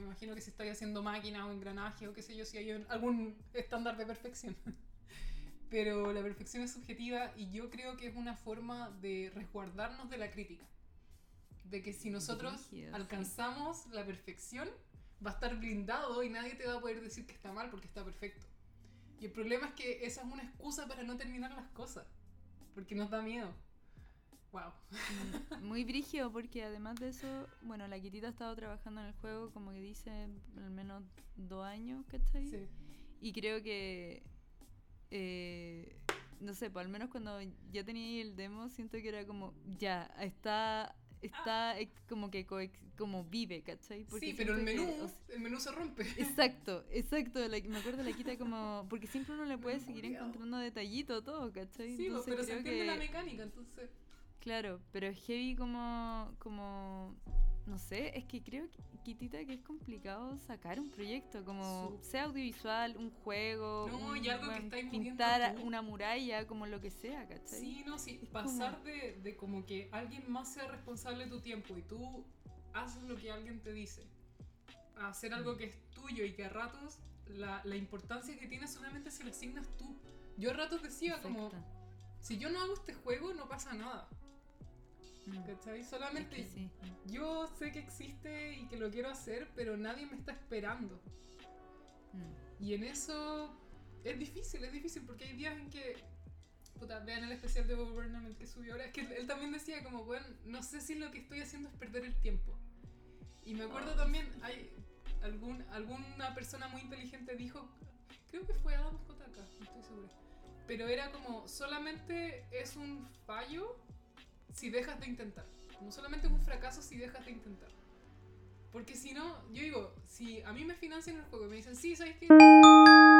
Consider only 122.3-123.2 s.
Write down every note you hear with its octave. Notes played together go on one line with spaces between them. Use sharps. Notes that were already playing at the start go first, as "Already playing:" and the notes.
Already playing: D#4
G#5
D#6
G#6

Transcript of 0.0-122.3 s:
imagino que si estáis haciendo máquinas o engranajes o qué sé yo, si hay un- algún estándar de perfección. Pero la perfección es subjetiva y yo creo que es una forma de resguardarnos de la crítica. De que si nosotros alcanzamos la perfección, va a estar blindado y nadie te va a poder decir que está mal porque está perfecto. Y el problema es que esa es una excusa para no terminar las cosas. Porque nos da miedo. Wow. Mm, Muy brígido porque además de eso, bueno, la Kitita ha estado trabajando en el juego como que dice al menos dos años, ¿cachai? Sí. Y creo que, eh, no sé, pues al menos cuando ya tenía el demo, siento que era como, ya, está, está ex- como que como vive, ¿cachai? Porque sí, pero el menú, que, o sea, el menú se rompe. Exacto, exacto. la- me acuerdo la quita como. Porque siempre uno le puede seguir encontrando detallito todo, ¿cachai? Sí, pues, Entonces pero se entiende la que- mecánica, entonces. Claro, pero es heavy como. como. No sé, es que creo, que, Kitita, que es complicado sacar un proyecto, como sea audiovisual, un juego, No, un- y algo que pintar tú. una muralla, como lo que sea, ¿cachai? Sí, no, sí. Es Pasar de, de como que alguien más sea responsable de tu tiempo y tú haces lo que alguien te dice, a hacer algo que es tuyo y que a ratos la, la importancia que tiene solamente se la asignas tú. Yo a ratos decía como, si yo no hago este juego no pasa nada, Mm. ¿cachai? Es Solamente que sí. yo sé que existe y que lo quiero hacer, pero nadie me está esperando. Mm. Y en eso es difícil, es difícil porque hay días en que. Puta, vean el especial de Bob Burnham el que subió ahora. Es que él también decía, como, bueno, no sé si lo que estoy haciendo es perder el tiempo. Y me acuerdo Ay, también, hay algún, alguna persona muy inteligente dijo, creo que fue Adam JK, no estoy segura. Pero era como, solamente es un fallo si dejas de intentar. Como solamente es un fracaso si dejas de intentar. Porque si no, yo digo, si a mí me financian el juego y me dicen, sí, ¿sabes que